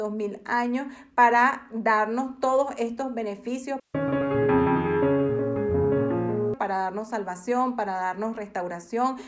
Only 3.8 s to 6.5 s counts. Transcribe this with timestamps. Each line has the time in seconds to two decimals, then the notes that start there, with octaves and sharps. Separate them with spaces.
3.94 D#3 C#4
4.08 C#3
4.12 C#4
4.21 C#3
4.31 A#2 G#4
4.41 D#3
4.49 F2 C#3
4.66 F2
4.76 D#3
4.84 G#4
5.02 C#3 C#4
5.20 G#4
5.29 A#2
5.39 C#4
5.56 G#2 G#4
5.69 F2 C#3
5.83 G#2
5.92 A#2 C#4
6.10 F3
6.28 G#3